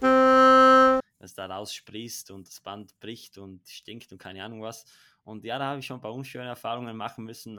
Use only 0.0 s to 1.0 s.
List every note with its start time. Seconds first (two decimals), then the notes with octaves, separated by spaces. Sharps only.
0.03 C4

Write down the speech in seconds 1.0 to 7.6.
es da raussprießt und das Band bricht und stinkt und keine Ahnung was. Und ja, da habe ich schon ein paar unschöne Erfahrungen machen müssen.